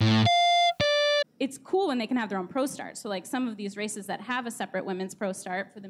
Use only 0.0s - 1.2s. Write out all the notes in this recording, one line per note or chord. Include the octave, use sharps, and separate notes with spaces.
A2
F5
D5